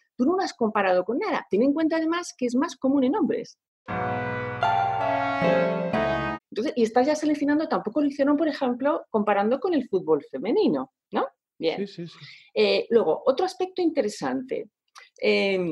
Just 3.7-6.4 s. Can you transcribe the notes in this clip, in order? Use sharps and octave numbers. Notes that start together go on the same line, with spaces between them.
B1 G#2 B4
G4 A#4 D5 F5 A5
C#4 E5
F3 G3 A3 C4 G#4 C5 E5
C#2 A3 D#4 E4 A4 E5 F#5 G#5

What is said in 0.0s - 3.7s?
tú no lo has comparado con nada. Ten en cuenta además que es más común en hombres.